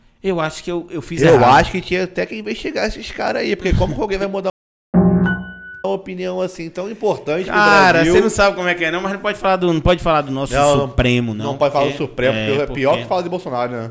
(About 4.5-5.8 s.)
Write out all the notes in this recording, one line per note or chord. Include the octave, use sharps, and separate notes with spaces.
B1 F2 G3
F#6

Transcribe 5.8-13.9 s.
uma opinião assim tão importante pro Cara, Brasil? você não sabe como é que é, não, mas não pode falar do, não pode falar do nosso Não, não- Supremo, não. Não, pode falar do porque- Supremo, porque é, pior que falar de Bolsonaro, né?